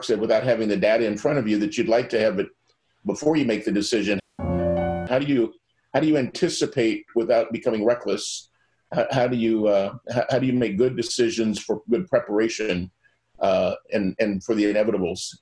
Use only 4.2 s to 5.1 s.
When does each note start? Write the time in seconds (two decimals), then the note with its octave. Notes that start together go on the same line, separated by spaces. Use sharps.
4.39 F2 F3 C#5
4.59 D5
4.77 F#5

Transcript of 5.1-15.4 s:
How do you how do you anticipate without becoming reckless how, how do you uh, how, do you make good decisions for good preparation uh, and and for the inevitables.